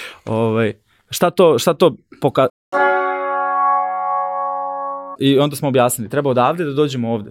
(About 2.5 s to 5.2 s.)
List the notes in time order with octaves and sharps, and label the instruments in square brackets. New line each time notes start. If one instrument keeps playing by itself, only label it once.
[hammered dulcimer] F#3 C#4 G#4 F#5